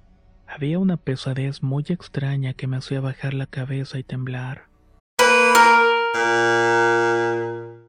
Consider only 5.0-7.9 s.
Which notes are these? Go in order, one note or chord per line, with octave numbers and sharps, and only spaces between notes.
A#3 B4
A#4
A#2